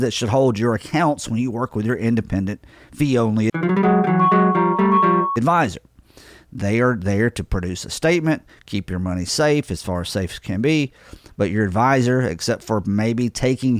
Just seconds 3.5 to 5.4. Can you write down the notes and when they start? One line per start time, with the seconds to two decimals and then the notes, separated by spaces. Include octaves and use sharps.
3.54 E3
3.63 F3
3.69 F#3
3.76 G3
3.83 F#3 G#3 F#5
4.04 G3
4.07 E3 F#3
4.20 C#6
4.32 F#3 G#3
4.55 F3 G3 A#5
4.79 G3 A3
4.92 C#6
5.03 F3 G3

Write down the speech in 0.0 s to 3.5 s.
that should hold your accounts when you work with your independent fee only